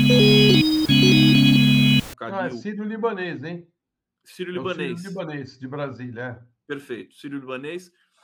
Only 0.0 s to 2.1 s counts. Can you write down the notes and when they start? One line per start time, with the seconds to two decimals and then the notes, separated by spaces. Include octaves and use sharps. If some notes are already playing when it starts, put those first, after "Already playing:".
Already playing: C#3 G#3 B3
0.10 B4
0.20 G#4
0.49 F#4
0.54 D#4
0.89 C#3 G#3 B3 C#4
1.03 F#4
1.12 D#4
1.35 C#4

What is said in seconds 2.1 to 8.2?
Calil. Ah, é Sírio-Libanês, hein? Sírio-Libanês. É Sírio-Libanês, de Brasília. É. Perfeito, Sírio-Libanês.